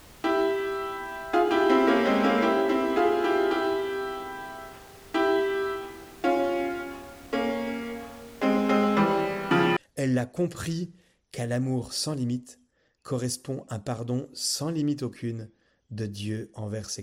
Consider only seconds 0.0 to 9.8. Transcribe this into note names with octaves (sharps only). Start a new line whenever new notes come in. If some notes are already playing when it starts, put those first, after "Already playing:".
E4 G4
F4 G#4
E4 G4
C4 E4
A#3 C#4
G#3 C4
A#3 C#4
E4 G4
C4 E4
F4 G#4
E4 G4
E4 G4
E4 G4
C#4 F4
A#3 C#4
G#3 C4
G#3 C4
E3 G3
C#3 F3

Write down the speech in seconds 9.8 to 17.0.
elle l'a compris qu'à l'amour sans limite correspond un pardon sans limite aucune de Dieu envers ses